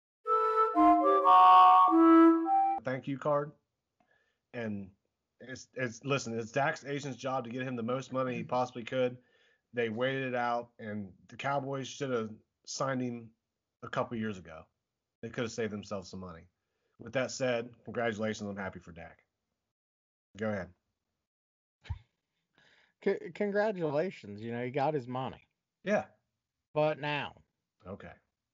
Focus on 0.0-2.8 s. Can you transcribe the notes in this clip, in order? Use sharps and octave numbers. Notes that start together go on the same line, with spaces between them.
A4 B4 E6
D#4 F5 C6
G4 C5 C#5 D6
F#5 A#5 C#6 D6
E4
G5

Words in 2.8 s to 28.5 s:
thank you card. And it's it's listen, it's Dak's agent's job to get him the most money he possibly could. They waited it out, and the Cowboys should have signed him a couple years ago. They could have saved themselves some money. With that said, congratulations. I'm happy for Dak. Go ahead. C- congratulations. You know, he got his money. Yeah. But now, Okay.